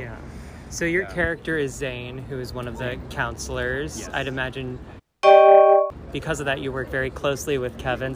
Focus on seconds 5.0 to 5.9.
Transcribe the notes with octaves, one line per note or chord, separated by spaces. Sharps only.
G4 D5 D#5 G5 C#6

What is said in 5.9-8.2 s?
because of that, you work very closely with Kevin.